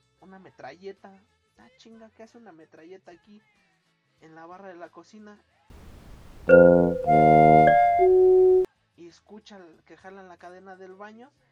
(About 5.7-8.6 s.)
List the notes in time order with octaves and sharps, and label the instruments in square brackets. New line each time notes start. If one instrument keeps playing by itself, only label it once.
[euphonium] F2 [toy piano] B4 C5
[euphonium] D#2 [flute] F5
[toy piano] D5
[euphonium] F#4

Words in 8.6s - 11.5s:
y escucha que jalan la cadena del baño.